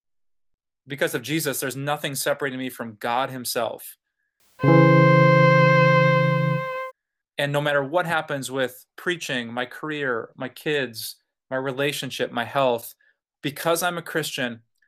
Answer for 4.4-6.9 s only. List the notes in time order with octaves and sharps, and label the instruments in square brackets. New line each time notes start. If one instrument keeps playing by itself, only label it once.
[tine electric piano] C#3 E3 [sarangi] C5